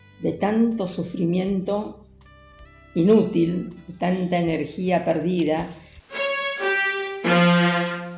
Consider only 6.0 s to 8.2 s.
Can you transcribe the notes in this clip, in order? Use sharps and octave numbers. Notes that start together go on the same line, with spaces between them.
C#5
G4
F3